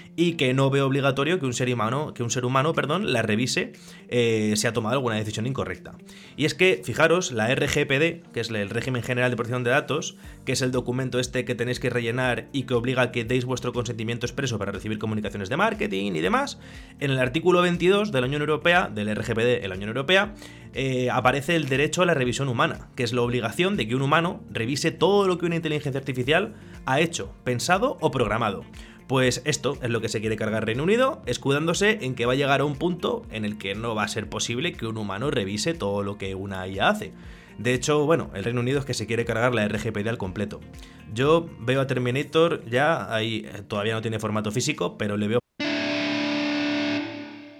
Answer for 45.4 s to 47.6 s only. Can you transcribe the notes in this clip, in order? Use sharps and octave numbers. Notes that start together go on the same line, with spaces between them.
D4 E4